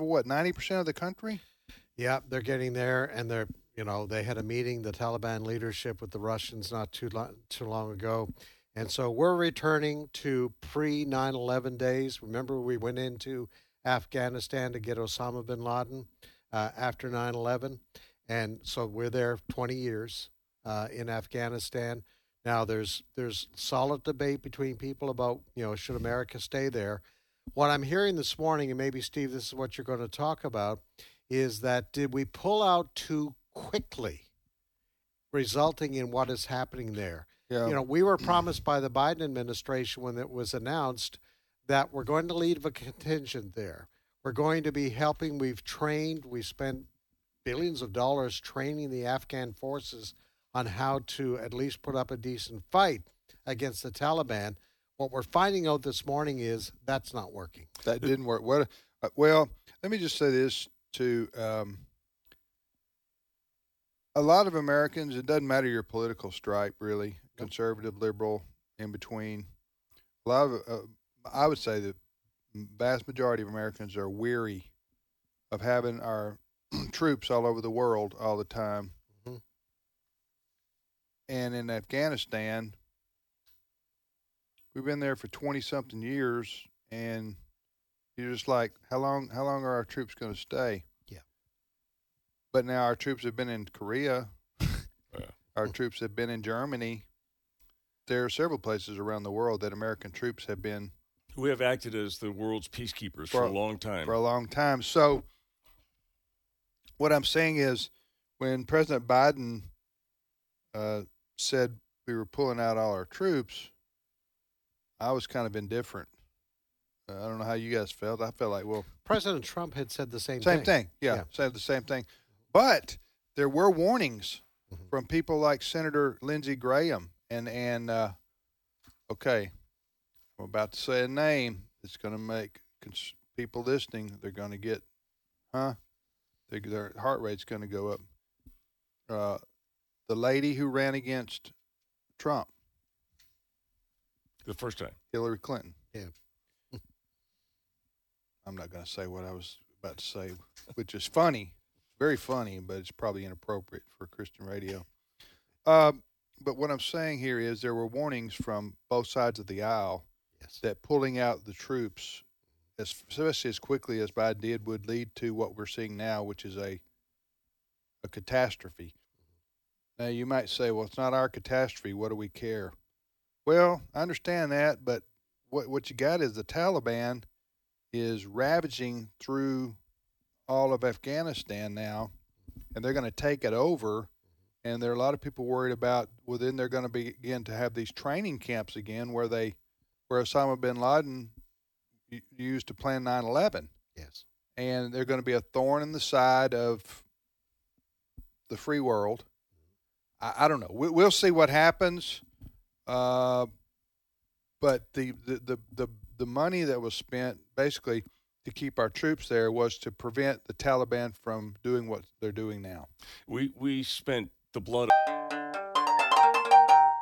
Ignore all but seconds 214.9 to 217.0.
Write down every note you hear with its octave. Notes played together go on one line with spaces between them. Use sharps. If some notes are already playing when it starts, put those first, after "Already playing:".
Already playing: D#5 G5
D3
D3
G3
D3 C6
A#5
C3 F5 A5
C6
G5 A#5
A#3
A5 C6
A#3
G5 A#5
C3 G5 A#5